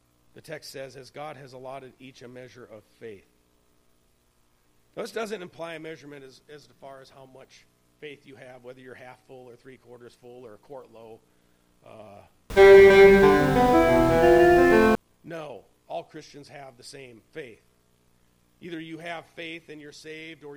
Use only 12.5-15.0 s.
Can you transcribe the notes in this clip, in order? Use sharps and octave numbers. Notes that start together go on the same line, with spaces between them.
G3
G3
G3
G3
D3
C4
B3
E4
B2
E3
F4
F4
C4
A3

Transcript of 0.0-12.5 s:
the text says, as God has allotted each a measure of faith. This doesn't imply a measurement as, as far as how much faith you have, whether you're half full or three quarters full or a quart low. Uh,